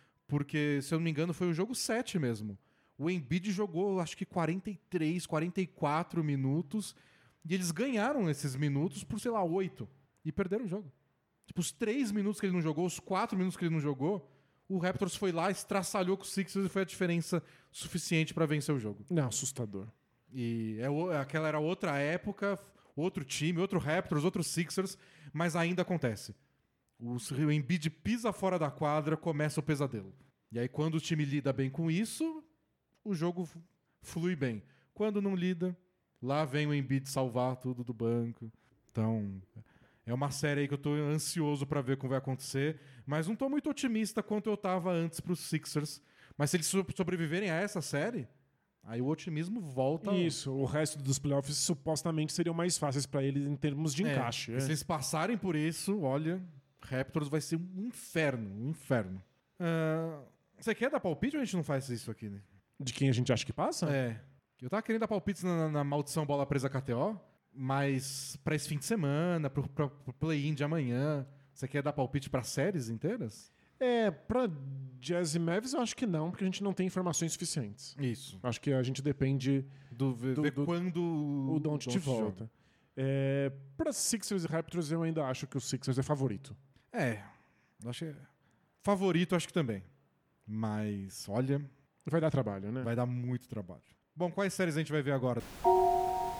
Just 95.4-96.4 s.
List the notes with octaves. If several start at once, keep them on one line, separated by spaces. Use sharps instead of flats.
F#4 F5 F#5 A#5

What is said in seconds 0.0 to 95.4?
Porque, se eu não me engano, foi o jogo 7 mesmo. O Embiid jogou, acho que 43, 44 minutos. E eles ganharam esses minutos por, sei lá, 8. E perderam o jogo. Tipo, os 3 minutos que ele não jogou, os 4 minutos que ele não jogou, o Raptors foi lá, estraçalhou com o Sixers e foi a diferença suficiente para vencer o jogo. Não, assustador. E é aquela era outra época, outro time, outro Raptors, outro Sixers, mas ainda acontece. O, o Embiid pisa fora da quadra, começa o pesadelo. E aí, quando o time lida bem com isso, o jogo flui bem. Quando não lida, lá vem o Embiid salvar tudo do banco. Então, é uma série aí que eu tô ansioso pra ver como vai acontecer, mas não tô muito otimista quanto eu tava antes pros Sixers. Mas se eles so- sobreviverem a essa série, aí o otimismo volta. Isso, o resto dos playoffs supostamente seriam mais fáceis pra eles em termos de É, encaixe. é. Se eles passarem por isso, olha, Raptors vai ser um inferno, um inferno. Ah, você quer dar palpite ou a gente não faz isso aqui, né? De quem a gente acha que passa? É. Eu tava querendo dar palpites na, na maldição bola presa KTO, mas pra esse fim de semana, pro, pro- pro play-in de amanhã, você quer dar palpite pra séries inteiras? É, pra Jazz e Mavs eu acho que não, porque a gente não tem informações suficientes. Isso. Acho que a gente depende Do, ver Do- do- quando o Don't te volta. É, pra Sixers e Raptors eu ainda acho que o Sixers é favorito. É. eu Acho que... Favorito, acho que também. Mas, olha, Vai dar trabalho, né? vai dar muito trabalho. Bom, quais séries a gente vai ver agora,